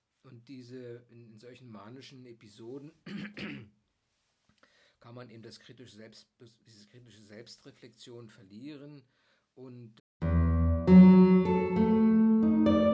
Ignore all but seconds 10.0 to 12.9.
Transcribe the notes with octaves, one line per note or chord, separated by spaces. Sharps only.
E2
F#3
A4
A3
D#4
D5